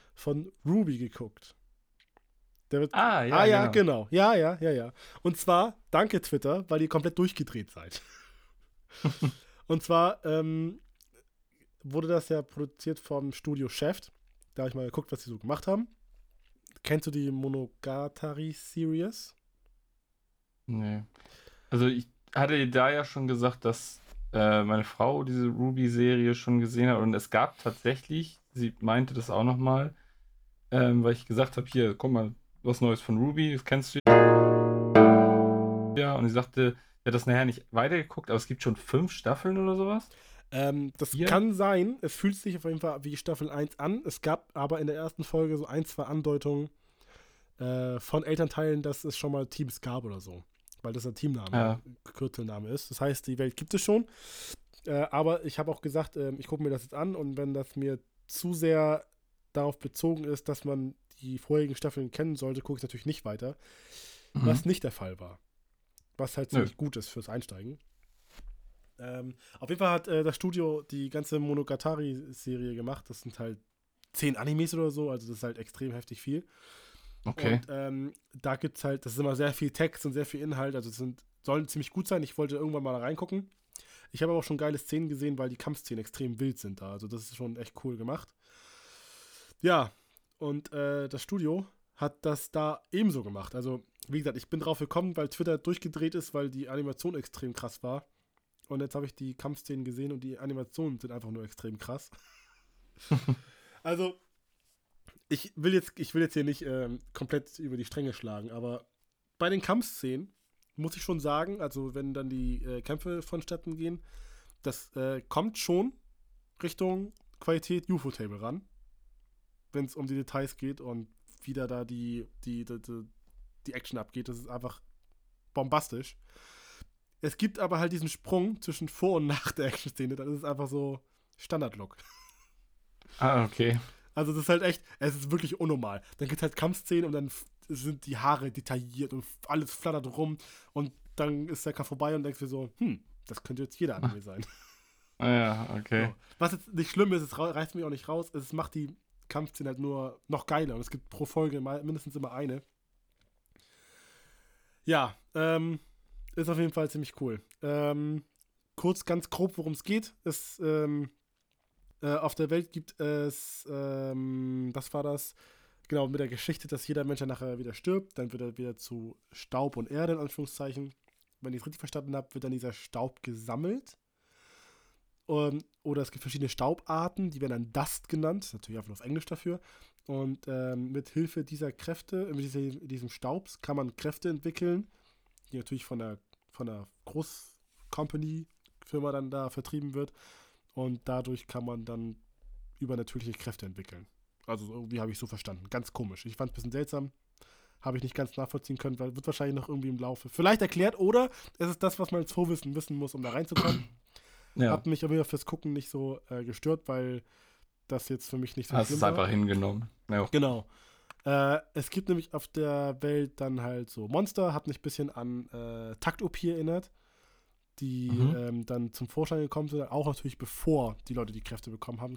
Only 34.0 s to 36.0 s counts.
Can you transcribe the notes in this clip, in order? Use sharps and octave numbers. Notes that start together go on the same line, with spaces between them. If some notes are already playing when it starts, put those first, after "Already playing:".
A#2 D#4 F#4 G#4
A2 G3 F#5 G5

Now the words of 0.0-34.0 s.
von Ruby geguckt. Der wird Ah, ja, ah ja, genau. genau. Ja, ja, ja, ja. Und zwar, danke Twitter, weil ihr komplett durchgedreht seid. Und zwar ähm, wurde das ja produziert vom Studio Chef. Da habe ich mal geguckt, was sie so gemacht haben. Kennst du die Monogatari-Series? Nee. Also ich hatte da ja schon gesagt, dass äh, meine Frau diese Ruby-Serie schon gesehen hat und es gab tatsächlich, sie meinte das auch nochmal, ähm, weil ich gesagt habe, hier, guck mal, was Neues von Ruby, das kennst du